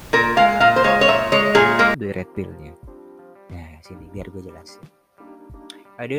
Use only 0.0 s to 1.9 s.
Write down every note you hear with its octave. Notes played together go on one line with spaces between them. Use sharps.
A#2 A#4
G#3 F5
A#2 F5
C5
G#3 C#5
C#5
A#2 E5
G#3 C#5
A#2 G#4
G#3 A#3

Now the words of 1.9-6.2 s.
ambil red pillnya. Nah sini biar gue jelasin. Ada